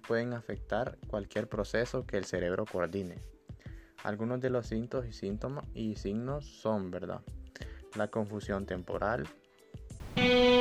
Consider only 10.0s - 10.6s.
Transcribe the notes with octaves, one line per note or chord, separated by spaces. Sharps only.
B3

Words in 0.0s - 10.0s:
pueden afectar cualquier proceso que el cerebro coordine. Algunos de los síntomas y síntomas y signos son, ¿verdad? La confusión temporal,